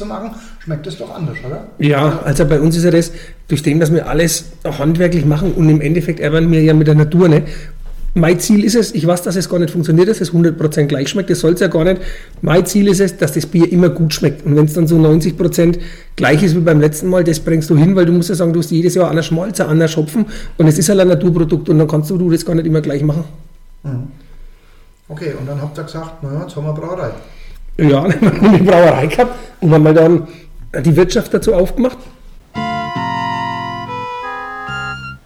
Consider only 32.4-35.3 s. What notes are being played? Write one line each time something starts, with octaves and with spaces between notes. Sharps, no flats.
F#1 D2 A3 F4 F5 B5
A2 C3 F3 A#5
A4 B4
C4 G#4
C2 F6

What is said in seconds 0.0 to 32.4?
machen, schmeckt das doch anders, oder? Ja, also bei uns ist ja das, durch dem, dass wir alles handwerklich machen und im Endeffekt arbeiten wir ja mit der Natur. Ne? Mein Ziel ist es, ich weiß, dass es gar nicht funktioniert, dass es 100% gleich schmeckt, das soll es ja gar nicht. Mein Ziel ist es, dass das Bier immer gut schmeckt. Und wenn es dann so 90% gleich ist wie beim letzten Mal, das bringst du hin, weil du musst ja sagen, du hast jedes Jahr anders Schmalz, anders Schopfen und es ist halt ein Naturprodukt und dann kannst du das gar nicht immer gleich machen. Okay, und dann habt ihr gesagt, naja, jetzt haben wir eine Brauerei. Ja, dann haben wir eine Brauerei gehabt und haben dann die Wirtschaft dazu aufgemacht.